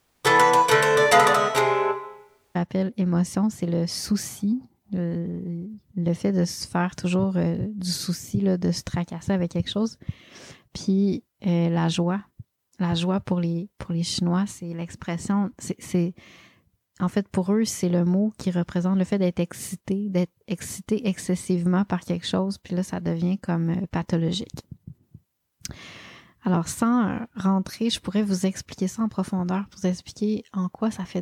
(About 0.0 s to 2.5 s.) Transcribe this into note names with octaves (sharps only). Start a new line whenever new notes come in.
E3 B3 D4 A4
B4
B4
D3 A3 D4 B4
C5
D5
D3 G#3 B3 F5
E5
D5
E5
C3 G#3 D4